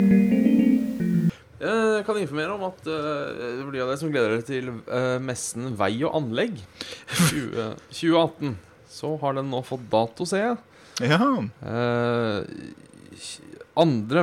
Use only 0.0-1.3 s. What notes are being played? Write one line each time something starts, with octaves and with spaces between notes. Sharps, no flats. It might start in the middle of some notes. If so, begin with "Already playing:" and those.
Already playing: G3 A#3
G3 A#3
A3 C4
A#3 D4
A3 C4
F3 A3
E3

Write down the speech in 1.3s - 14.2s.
Jeg kan informere om at det blir av dere som gleder dere til eh, messen Vei og anlegg 20, 2018, så har den nå fått dato, ser jeg. Ja. Eh, 2.